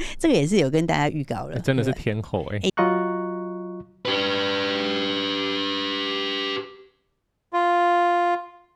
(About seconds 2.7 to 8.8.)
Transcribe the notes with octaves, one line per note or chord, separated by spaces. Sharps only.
F#3 F4 D#5 A#5 C#6 F#6
G4 B4
F4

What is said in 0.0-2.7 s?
这个也是有跟大家预告了，真的是天后哎、欸！